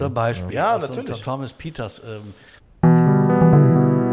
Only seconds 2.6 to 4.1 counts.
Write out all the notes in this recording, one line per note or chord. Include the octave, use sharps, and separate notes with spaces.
B2 E3
D3 G3
E3 B3
E3
D3 E4
C3
E3
B2 D3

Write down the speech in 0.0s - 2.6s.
Zum Beispiel. Ja, ein natürlich. Thomas Peters, ähm,